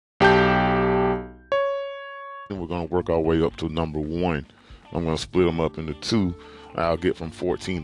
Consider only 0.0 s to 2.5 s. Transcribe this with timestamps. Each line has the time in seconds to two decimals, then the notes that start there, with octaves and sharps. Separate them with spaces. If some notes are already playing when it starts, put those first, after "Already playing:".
0.20 B1 G4 A5 G6
1.52 C#5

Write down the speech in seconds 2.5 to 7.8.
and we're going to work our way up to number one. I'm going to split them up into two. I'll get from 14